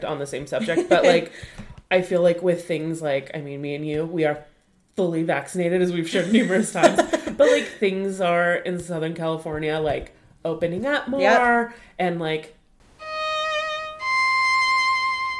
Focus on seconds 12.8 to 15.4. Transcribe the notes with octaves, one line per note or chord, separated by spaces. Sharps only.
D#5
C6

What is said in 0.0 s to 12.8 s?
on the same subject but like i feel like with things like i mean me and you we are fully vaccinated as we've shared numerous times. But like things are in southern california like opening up more Yep. and like